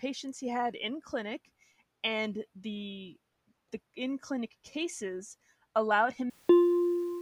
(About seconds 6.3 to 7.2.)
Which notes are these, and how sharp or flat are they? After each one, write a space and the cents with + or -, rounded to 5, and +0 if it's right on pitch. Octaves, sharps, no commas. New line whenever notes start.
F4 +0